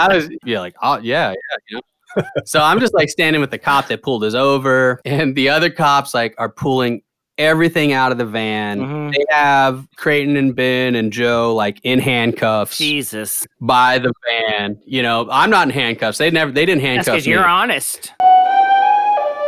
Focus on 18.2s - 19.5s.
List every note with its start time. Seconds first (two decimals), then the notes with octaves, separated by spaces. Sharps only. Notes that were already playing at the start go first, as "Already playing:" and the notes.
Already playing: F#5
18.47 G5
18.82 G#5
19.17 D5